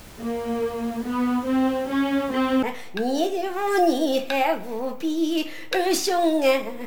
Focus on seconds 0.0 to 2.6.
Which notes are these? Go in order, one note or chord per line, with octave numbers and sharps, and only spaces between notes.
A#3
B3
C4
C#4
C4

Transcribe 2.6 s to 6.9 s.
你无你还无比。二兄啊，